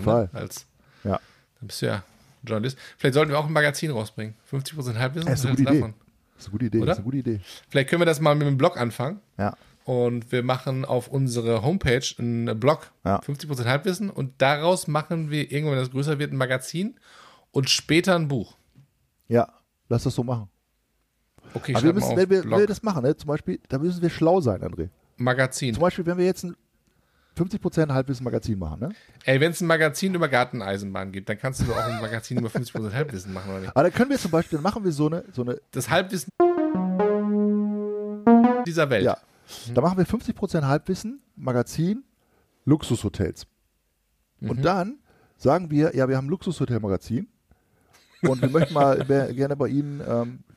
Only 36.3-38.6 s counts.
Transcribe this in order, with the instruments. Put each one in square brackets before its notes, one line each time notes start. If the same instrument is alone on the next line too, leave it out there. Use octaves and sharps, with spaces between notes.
[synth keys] F4
D#4
F#3
G#3
A#3
B3